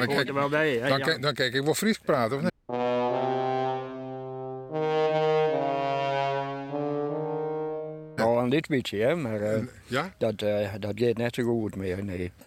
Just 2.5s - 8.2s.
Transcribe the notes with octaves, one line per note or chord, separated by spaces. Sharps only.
B2
C3
C3
D#3
D#3
C#3
D3
D#3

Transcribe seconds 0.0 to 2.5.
Dan, hoort kijk, er wel bij, hè? dan, Ja. dan kijk ik wel Fries praten, of niet?